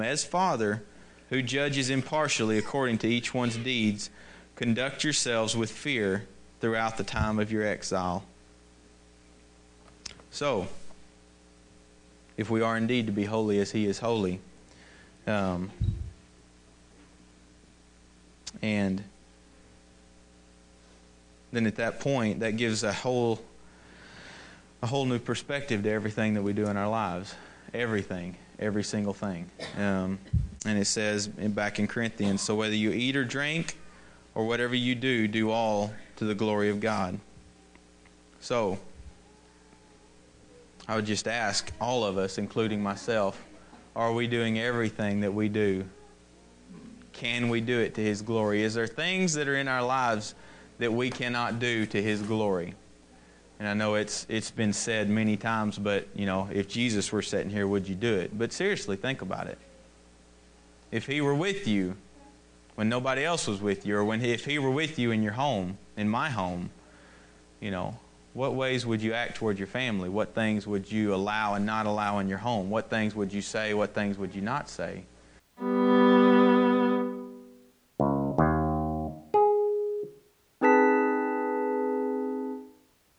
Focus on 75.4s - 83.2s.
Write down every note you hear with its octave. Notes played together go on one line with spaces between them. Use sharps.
G3 B3
C#2
D#2
G#4
C4 D#4 G#4 B4 A5 B6